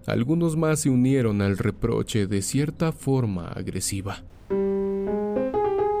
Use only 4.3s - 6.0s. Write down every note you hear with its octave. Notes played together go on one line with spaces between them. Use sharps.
G3
G#3
C4
G#4
G4
G#4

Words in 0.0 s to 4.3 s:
Algunos más se unieron al reproche de cierta forma agresiva.